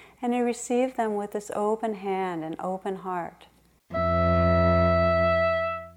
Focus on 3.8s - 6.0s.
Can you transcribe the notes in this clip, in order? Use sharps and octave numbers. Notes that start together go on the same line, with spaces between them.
F2 E5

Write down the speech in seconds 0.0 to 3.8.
and he received them with this open hand and open heart,